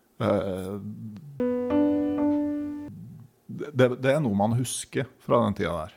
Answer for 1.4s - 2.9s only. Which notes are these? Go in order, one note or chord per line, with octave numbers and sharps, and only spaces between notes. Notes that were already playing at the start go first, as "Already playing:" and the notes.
Already playing: B3
D4
D4